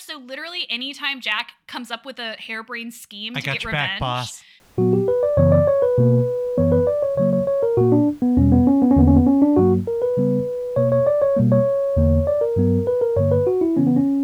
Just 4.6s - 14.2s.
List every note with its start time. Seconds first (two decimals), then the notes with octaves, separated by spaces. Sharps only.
4.78 A#2 F#3 B3 F#4
4.93 G4
5.08 B4
5.23 D5
5.37 F#2 C#3 E3 B3 C#5
5.52 D5
5.67 C#5
5.82 B4
5.98 B2 A#3
6.57 F#2 E3 B3 C#5
6.72 B4
6.87 D5
7.02 C#5
7.17 C#3 F#3 A#3 C#5
7.33 C#5
7.47 C#5
7.63 A#4
7.77 A#2 A#3 F#4
7.92 D4
8.22 B3
8.37 E2 B2 G3 C#4
8.52 B3
8.67 C#4
8.82 B3
8.91 C#4
8.96 E2 D3 A#3 B3
9.08 C#4
9.17 B3
9.27 C#4
9.42 D4
9.57 G2 F#3 A#3 F#4
9.87 A#4
10.02 B4
10.17 C#3 G3 B3
10.76 B2 A#3 C#5
10.92 C#5
11.07 D5
11.22 C#5
11.37 B2 G3 A#3
11.52 C#5
11.97 E2 D3 A#3
12.27 D5
12.41 A#4
12.56 G2 F#3 B3
12.87 B4
13.01 A#4
13.16 G2 D3 A#3 C#5
13.31 B4
13.47 F#4
13.61 E4
13.77 C#3 E3 B3 C#4
13.87 B3
13.96 C#4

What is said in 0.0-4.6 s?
So literally anytime Jack comes up with a harebrained scheme I to get your revenge, back, boss.